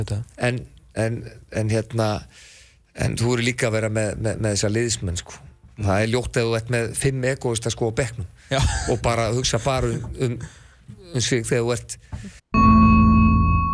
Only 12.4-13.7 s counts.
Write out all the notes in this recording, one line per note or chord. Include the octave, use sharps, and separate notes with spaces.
E1 A1 G#2 A3 C4 C#6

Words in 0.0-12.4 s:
En, en, en hérna en þú eru líka að vera með, með, með þessa liðsmenn sko. það er ljótt ef þú ert með fimm egoista sko á bekknum. Já. og bara hugsa bara um, um, sig þegar þú ert